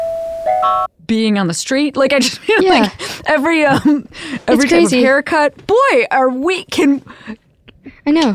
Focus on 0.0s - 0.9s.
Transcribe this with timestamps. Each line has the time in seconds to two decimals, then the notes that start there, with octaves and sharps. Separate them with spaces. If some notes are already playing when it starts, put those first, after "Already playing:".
Already playing: E5
0.46 D#5 F#5
0.63 C#6 E6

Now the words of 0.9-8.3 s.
being on the street. Like I just feel Yeah. like every um every type of haircut. Boy, are we can I know.